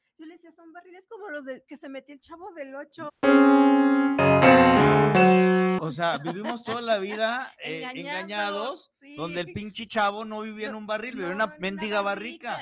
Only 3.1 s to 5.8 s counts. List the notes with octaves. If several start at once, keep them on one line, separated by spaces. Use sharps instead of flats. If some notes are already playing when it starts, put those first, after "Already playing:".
C4 C#4 G#4
F#2 C#3 D#5 D#7
F2 B2 C4 F5 C#7 E7
D2 D3 G#3
F#3 C5 F#5 E7